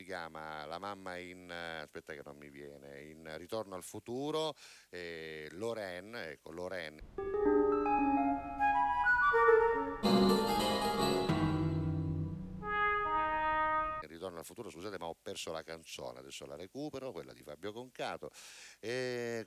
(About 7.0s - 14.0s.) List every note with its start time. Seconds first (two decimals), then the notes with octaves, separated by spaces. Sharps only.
7.18 G4
7.34 G#4
7.46 D4
7.72 E6
7.86 G#5
7.99 C#4
8.17 F5
8.59 G#5
8.74 B5
8.88 B5
9.05 F#6
9.21 D6
9.32 A#4
9.47 A4
9.59 A#5
9.74 C#4
10.03 C#2 G2 B2 G#3 A#3 C4
10.29 A4 A#4 D5
10.46 D#4 G#4 F5 G#5 C#6
10.59 G#2 C3 E4 D#5 B5 C6
10.81 G#4 A#4
10.97 C#2 F#3 G#3 E5
11.29 F#2 D#3 E3
12.62 G#4
13.05 D#4